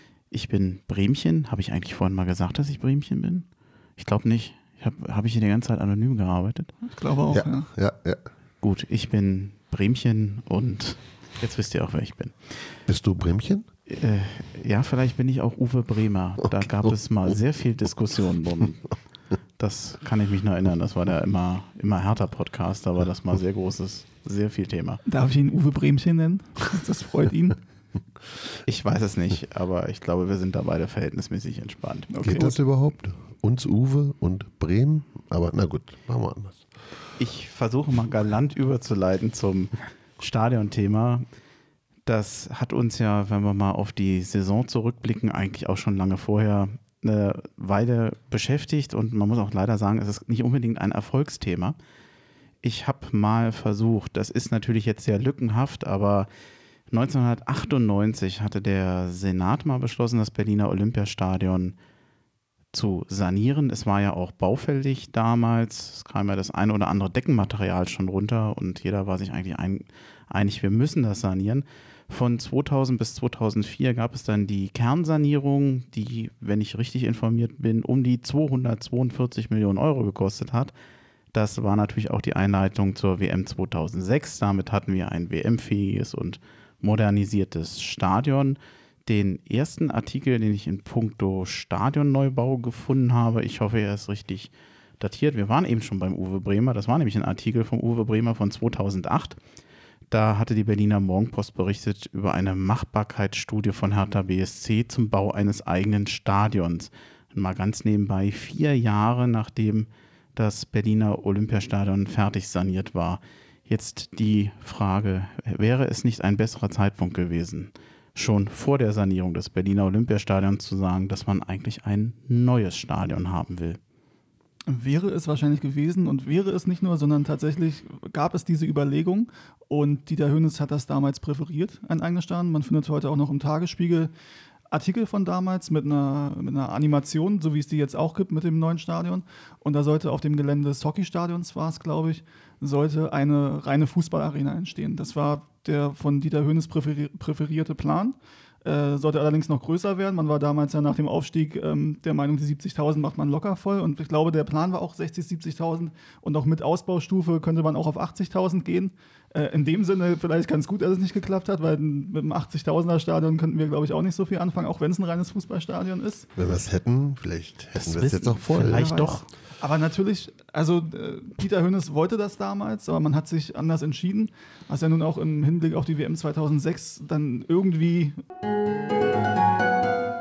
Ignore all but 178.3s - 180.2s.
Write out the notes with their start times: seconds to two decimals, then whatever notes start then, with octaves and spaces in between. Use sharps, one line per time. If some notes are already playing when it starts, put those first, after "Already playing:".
Already playing: F#4
178.43 G#3
178.66 D3
178.89 B3 G#4
179.01 F#4
179.12 G#2 F5
179.24 F#5
179.36 F#3 G#5
179.59 B3 F#5
179.83 B3 F5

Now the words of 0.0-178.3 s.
Ich bin Bremchen. Habe ich eigentlich vorhin mal gesagt, dass ich Bremchen bin? Ich glaube nicht. Habe hab ich hier die ganze Zeit anonym gearbeitet? Ich glaube auch, Ja, ja. ja, ja. Gut, ich bin Bremchen und jetzt wisst ihr auch, wer ich bin. Bist du Bremchen? Äh, ja, vielleicht bin ich auch Uwe Bremer. Da Okay. gab es mal sehr viel Diskussion drum. Das kann ich mich noch erinnern. Das war der immer, immer härter Podcast. Da war das mal sehr großes, sehr viel Thema. Darf ich ihn Uwe Bremchen nennen? Das freut ihn. Ich weiß es nicht, aber ich glaube, wir sind da beide verhältnismäßig entspannt. Geht das überhaupt? Uns Uwe und Bremen? Aber na gut, machen wir anders. Ich versuche mal galant überzuleiten zum Stadionthema. Das hat uns ja, wenn wir mal auf die Saison zurückblicken, eigentlich auch schon lange vorher eine Weile beschäftigt und man muss auch leider sagen, es ist nicht unbedingt ein Erfolgsthema. Ich habe mal versucht, das ist natürlich jetzt sehr lückenhaft, aber 1998 hatte der Senat mal beschlossen, das Berliner Olympiastadion zu sanieren. Es war ja auch baufällig damals. Es kam ja das eine oder andere Deckenmaterial schon runter und jeder war sich eigentlich ein, einig, wir müssen das sanieren. Von 2000 bis 2004 gab es dann die Kernsanierung, die, wenn ich richtig informiert bin, um die 242 Millionen Euro gekostet hat. Das war natürlich auch die Einleitung zur WM 2006. Damit hatten wir ein WM-fähiges und modernisiertes Stadion. Den ersten Artikel, den ich in puncto Stadionneubau gefunden habe, ich hoffe, er ist richtig datiert. Wir waren eben schon beim Uwe Bremer. Das war nämlich ein Artikel vom Uwe Bremer von 2008. Da hatte die Berliner Morgenpost berichtet über eine Machbarkeitsstudie von Hertha BSC zum Bau eines eigenen Stadions. Und mal ganz nebenbei, vier Jahre nachdem das Berliner Olympiastadion fertig saniert war. Jetzt die Frage, wäre es nicht ein besserer Zeitpunkt gewesen, schon vor der Sanierung des Berliner Olympiastadions zu sagen, dass man eigentlich ein neues Stadion haben will? Wäre es wahrscheinlich gewesen und wäre es nicht nur, sondern tatsächlich gab es diese Überlegung und Dieter Hönes hat das damals präferiert, ein eigenes Stadion. Man findet heute auch noch im Tagesspiegel Artikel von damals mit einer, mit einer Animation, so wie es die jetzt auch gibt mit dem neuen Stadion. Und da sollte auf dem Gelände des Hockeystadions war es, glaube ich, sollte eine reine Fußballarena entstehen. Das war der von Dieter Hönes präferi präferierte Plan. Äh, sollte allerdings noch größer werden. Man war damals ja nach dem Aufstieg ähm, der Meinung, die 70.000 macht man locker voll. Und ich glaube, der Plan war auch 60.000, 70.000. Und auch mit Ausbaustufe könnte man auch auf 80.000 gehen. Äh, in dem Sinne vielleicht ganz gut, dass es nicht geklappt hat, weil mit einem 80.000er Stadion könnten wir, glaube ich, auch nicht so viel anfangen, auch wenn es ein reines Fußballstadion ist. Wenn wir es hätten, vielleicht hätten wir es jetzt auch voll. vielleicht doch. Aber natürlich, also äh, Dieter Hönes wollte das damals, aber man hat sich anders entschieden, was ja nun auch im Hinblick auf die WM 2006 dann irgendwie